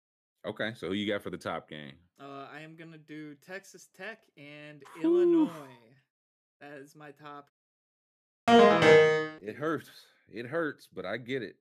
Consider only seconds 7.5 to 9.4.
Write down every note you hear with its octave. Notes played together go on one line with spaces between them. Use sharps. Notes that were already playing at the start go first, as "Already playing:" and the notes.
A#3
G#3
E3
D#3